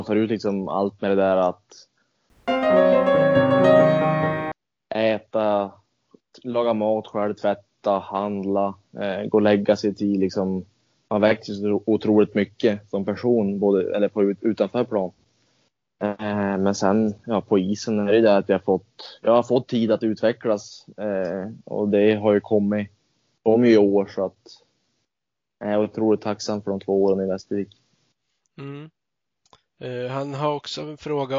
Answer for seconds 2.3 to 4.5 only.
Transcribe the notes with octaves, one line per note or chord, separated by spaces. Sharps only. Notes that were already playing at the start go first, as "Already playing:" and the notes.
C4 F5
D#5
F#3
C#5
C4 C5
C#5
D#3
C#5
C3 C#5
C#5
F#3
D#5
D#3
D#3
D#3